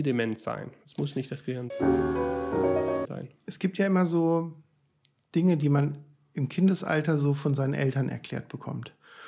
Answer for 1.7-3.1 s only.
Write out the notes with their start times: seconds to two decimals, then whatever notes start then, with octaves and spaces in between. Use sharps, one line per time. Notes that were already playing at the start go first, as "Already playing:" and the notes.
Already playing: C#5
1.79 D#2 C#3 F#3
2.15 B4
2.52 F#2 D#3 F#3 A#4
2.64 C#5
2.76 D#5
2.88 C#5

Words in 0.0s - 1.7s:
Demenz sein. Es muss nicht das Gehirn